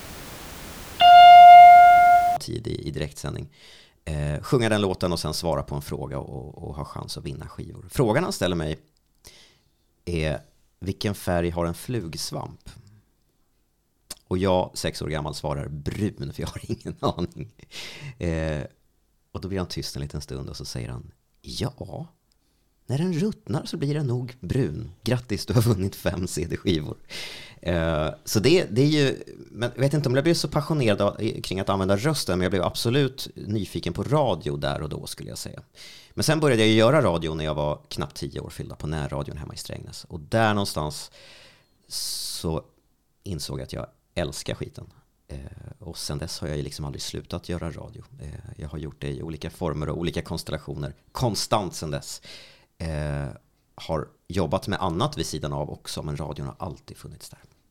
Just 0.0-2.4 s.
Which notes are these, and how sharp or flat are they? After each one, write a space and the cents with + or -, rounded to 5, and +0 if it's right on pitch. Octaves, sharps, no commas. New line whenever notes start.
F5 +20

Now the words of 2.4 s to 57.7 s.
tid i, i direktsändning. Eh, sjunga den låten och sen svara på en fråga och, och ha chans att vinna skivor. Frågan han ställer mig är vilken färg har en flugsvamp? Och jag, sex år gammal, svarar brun, för jag har ingen aning. Eh, och då blir han tyst en liten stund och så säger han, ja, när den ruttnar så blir den nog brun. Grattis, du har vunnit fem CD-skivor. Eh, så det, det är ju, men jag vet inte om jag blev så passionerad kring att använda rösten, men jag blev absolut nyfiken på radio där och då skulle jag säga. Men sen började jag göra radio när jag var knappt tio år fyllda på närradion hemma i Strängnäs. Och där någonstans så insåg jag att jag älskar skiten. Eh, och sen dess har jag ju liksom aldrig slutat göra radio. Eh, jag har gjort det i olika former och olika konstellationer, konstant sen dess. Eh, har jobbat med annat vid sidan av också, men radion har alltid funnits där.